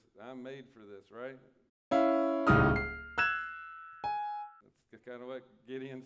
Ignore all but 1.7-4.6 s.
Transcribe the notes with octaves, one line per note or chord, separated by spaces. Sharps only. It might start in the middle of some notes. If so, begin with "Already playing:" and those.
C#4 E4 F5
D#1 C#2 A2 D#4 D#6 F6
C7
E6 F#6 G#6 E7
G#5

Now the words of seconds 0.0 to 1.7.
I'm made for this, right?